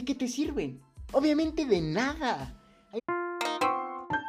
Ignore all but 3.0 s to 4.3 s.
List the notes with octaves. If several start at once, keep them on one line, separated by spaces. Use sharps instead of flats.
F4
A#3 D#4
B3 C4 C6 C#6 E6
A5 G6